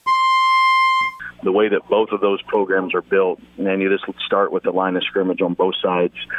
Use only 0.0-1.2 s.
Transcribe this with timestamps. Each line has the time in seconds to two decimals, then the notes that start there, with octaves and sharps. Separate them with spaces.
0.07 C6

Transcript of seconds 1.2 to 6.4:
the way that both of those programs are built, and you just start with the line of scrimmage on both sides.